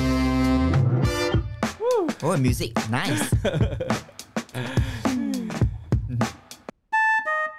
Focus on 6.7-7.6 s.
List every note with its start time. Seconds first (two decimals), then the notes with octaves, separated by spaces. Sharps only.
6.93 A5
7.26 D#5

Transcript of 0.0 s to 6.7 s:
Oh, music. Nice.